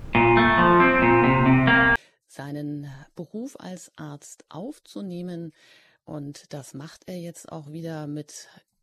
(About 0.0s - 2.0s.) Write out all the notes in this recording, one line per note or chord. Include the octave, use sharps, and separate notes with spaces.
A#2
A3
F3
C4
A#2
C3
C3
A#3